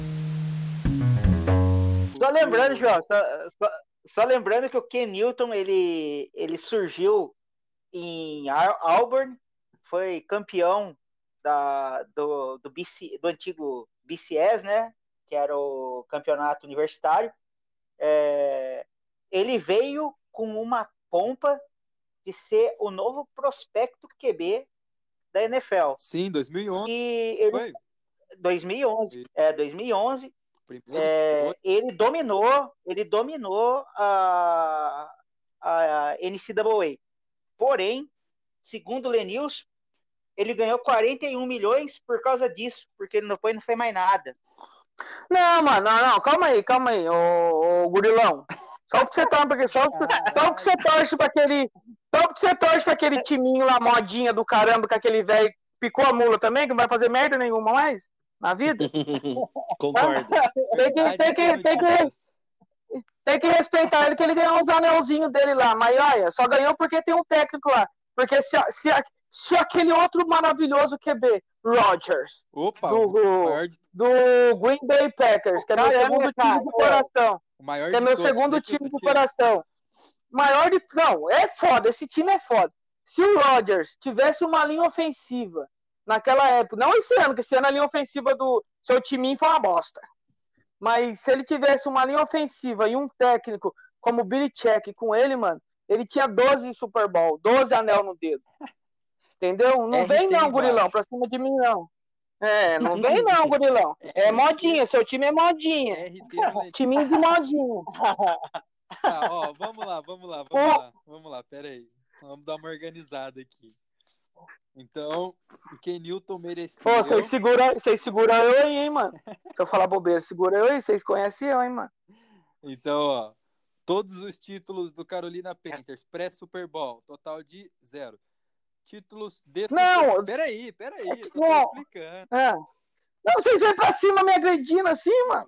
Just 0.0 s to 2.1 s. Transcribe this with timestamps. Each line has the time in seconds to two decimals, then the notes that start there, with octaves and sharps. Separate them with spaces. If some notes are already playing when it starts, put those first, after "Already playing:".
Already playing: D#3
0.85 C#3
1.01 B2
1.16 G#2
1.24 F#2
1.32 E2
1.47 F#2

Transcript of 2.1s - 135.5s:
Só lembrando, João, só, só- só lembrando que o Ken Newton ele, ele surgiu em Auburn, foi campeão da, do, do, BC, do antigo BCS, né? Que era o campeonato universitário. É, ele veio com uma pompa de ser o novo prospecto QB da NFL. Sim, 2011. E ele, Foi? 2011, é 2011, Primeiro é, ele dominou, ele dominou a, a NCAA. Porém, segundo o Lenils, ele ganhou 41 milhões por causa disso, porque ele depois não foi mais nada. Não, mano, não, não, calma aí, calma aí, ô, ô gurilão. Só porque você torce, porque só, só porque você torce pra aquele. Só porque você torce pra aquele timinho lá, modinha do caramba, com aquele velho picou a mula também, que não vai fazer merda nenhuma mais na vida. Concordo. Tem que, tem que, tem que, tem que respeitar ele, que ele ganhou os anelzinhos dele lá. Mas olha, só ganhou porque tem um técnico lá. Porque se, se, se aquele outro maravilhoso QB, Rodgers, Opa, do- maior do Green Bay Packers, que é meu segundo cara, time do coração. Que é meu segundo time do coração. Maior de. Não, é foda. Esse time é foda. Se o Rodgers tivesse uma linha ofensiva naquela época, não esse ano, que esse ano a linha ofensiva do seu time foi uma bosta. Mas se ele tivesse uma linha ofensiva e um técnico como o Billy Check com ele, mano, ele tinha 12 Super Bowl, 12 anel no dedo. Entendeu? Não RT vem não, gurilão, pra cima de mim não. É, não vem não, gurilão. É modinha, seu time é modinha. RT. Timinho de modinha. Tá, ó, vamos lá, vamos lá, vamos lá, vamos lá, pera aí. Vamos dar uma organizada aqui. Então, o Kenilton merecia. Pô, vocês seguram vocês segura eu aí, hein, mano. Se eu falar bobeira, segura eu aí, vocês conhecem eu, hein, mano. Então, ó, todos os títulos do Carolina Panthers pré-Super Bowl, total de zero. Títulos de Não. Peraí, peraí, eu tô não. explicando. É. Não, vocês vêm pra cima me agredindo assim, mano.